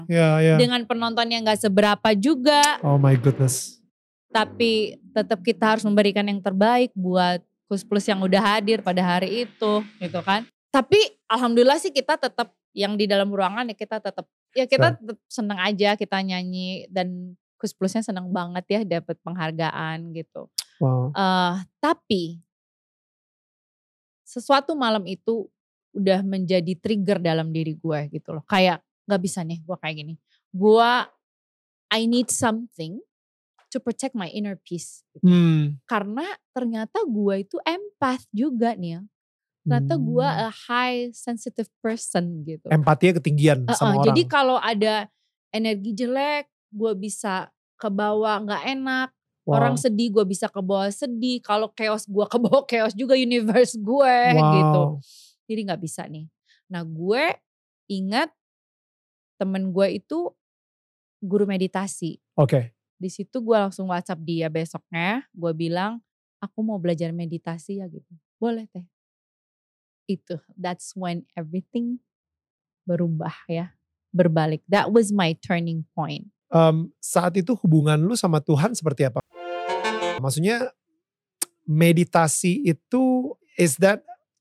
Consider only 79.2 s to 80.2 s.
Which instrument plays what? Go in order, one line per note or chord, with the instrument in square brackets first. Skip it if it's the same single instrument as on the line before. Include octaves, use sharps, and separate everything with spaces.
[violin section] F4 A4 C5 F5
[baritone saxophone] F#3
A3
F3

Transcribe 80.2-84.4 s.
Maksudnya meditasi itu is that